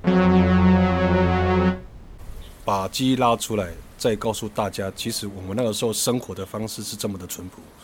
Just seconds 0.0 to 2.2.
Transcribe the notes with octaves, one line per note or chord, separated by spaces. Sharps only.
F2 F#3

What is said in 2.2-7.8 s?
把记忆拉出来，再告诉大家，其实我们那个时候生活的方式是这么的淳朴。